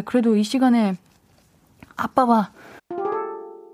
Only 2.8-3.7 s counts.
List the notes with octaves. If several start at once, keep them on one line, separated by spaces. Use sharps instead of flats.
F4
G4
G#4
A4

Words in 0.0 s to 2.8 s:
그래도 이 시간에 아빠와